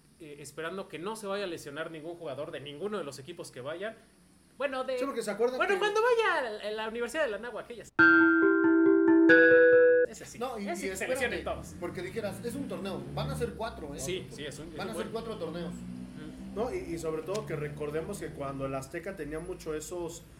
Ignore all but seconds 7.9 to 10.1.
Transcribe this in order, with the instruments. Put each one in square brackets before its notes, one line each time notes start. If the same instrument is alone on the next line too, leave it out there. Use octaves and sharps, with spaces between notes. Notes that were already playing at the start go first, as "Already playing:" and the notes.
[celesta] E4 F6 G6
E4
G4
E4
G4
E4
B4 F#6 G#6
B4
B4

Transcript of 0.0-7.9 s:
eh, esperando que no se vaya a lesionar ningún jugador de ninguno de los equipos que vayan. Bueno, de... Sí, porque se acuerdan Bueno, que- cuando vaya a la Universidad de la Nahua, aquellas,